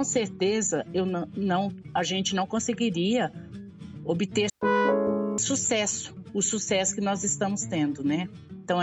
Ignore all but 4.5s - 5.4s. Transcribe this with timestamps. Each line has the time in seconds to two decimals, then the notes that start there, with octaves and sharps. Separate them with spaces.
4.62 G#3 B4
4.85 C#4 E4 A4 C#5
5.07 G#3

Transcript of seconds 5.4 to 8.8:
sucesso, o sucesso que nós estamos tendo, né? Então